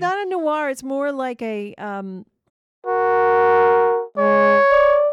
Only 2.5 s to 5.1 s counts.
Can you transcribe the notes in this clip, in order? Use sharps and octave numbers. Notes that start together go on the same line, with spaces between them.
F#4 A#4
G#3 C#5
D5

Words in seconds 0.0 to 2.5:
not a noir. It's more like a um,